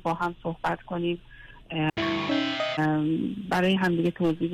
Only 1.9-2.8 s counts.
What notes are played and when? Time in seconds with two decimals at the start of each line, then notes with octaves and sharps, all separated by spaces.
1.98 D2 G2 E4 C#6
2.29 C#4 D#4 C#5 E5 G5
2.60 D#5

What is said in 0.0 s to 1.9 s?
با هم صحبت کنیم